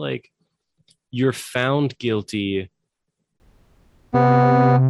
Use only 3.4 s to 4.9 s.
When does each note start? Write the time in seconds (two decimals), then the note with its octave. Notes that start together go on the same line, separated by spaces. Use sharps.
4.14 C3 B3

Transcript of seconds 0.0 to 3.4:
like you're found guilty